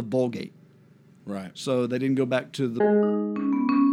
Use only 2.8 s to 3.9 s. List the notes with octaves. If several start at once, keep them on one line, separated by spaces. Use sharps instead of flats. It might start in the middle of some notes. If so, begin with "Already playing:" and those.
Already playing: G#3
D#4
C#4
B3
C#4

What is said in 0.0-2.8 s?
Vulgate. Right. So they didn't go back to the